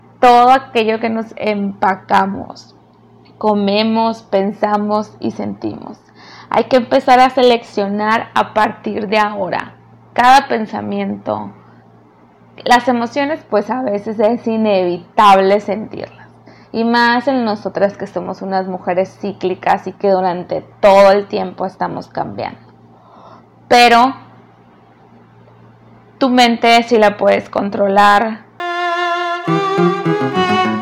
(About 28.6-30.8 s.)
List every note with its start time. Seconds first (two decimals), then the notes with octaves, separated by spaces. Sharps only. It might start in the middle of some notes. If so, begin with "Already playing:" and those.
Already playing: F4
29.47 E3 G4
29.78 F3
30.05 E3 G#4
30.21 C3
30.35 F#2 F#4
30.49 G#2
30.65 A2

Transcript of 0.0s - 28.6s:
todo aquello que nos empacamos, comemos, pensamos y sentimos. Hay que empezar a seleccionar a partir de ahora cada pensamiento. Las emociones pues a veces es inevitable sentirlas. Y más en nosotras que somos unas mujeres cíclicas y que durante todo el tiempo estamos cambiando. Pero tu mente sí la puedes controlar,